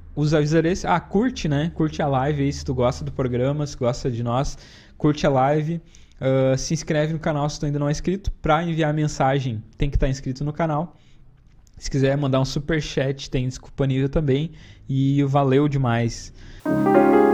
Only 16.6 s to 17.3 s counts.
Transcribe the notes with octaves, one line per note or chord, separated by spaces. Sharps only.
C#2 C#3 F3 D#4
G4
C#4 F4
G#4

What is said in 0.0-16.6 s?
os avisarei. Ah, curte, né? Curte a live aí se tu gosta do programa, se gosta de nós. Curte a live. Uh, se inscreve no canal se tu ainda não é inscrito. Para enviar mensagem, tem que estar tá inscrito no canal. Se quiser mandar um super chat, tem disponível também. E valeu demais.